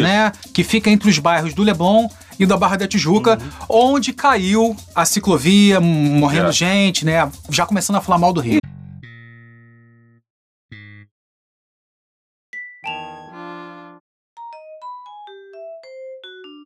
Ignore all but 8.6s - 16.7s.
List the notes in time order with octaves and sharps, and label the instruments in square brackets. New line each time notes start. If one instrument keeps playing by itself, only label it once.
[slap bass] F#1
A#2
G#2
[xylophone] B6
[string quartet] E2 D#3 G#6 [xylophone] G5 A5 F7
[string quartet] F3 D4 F4
[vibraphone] A#5
D#5
B5
G#5
G4
E5
C5
F#4
D4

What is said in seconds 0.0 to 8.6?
né? Que fica entre os bairros do Leblon e da Barra da Tijuca, onde caiu a ciclovia, morrendo É. gente, né? Já começando a falar mal do Rio.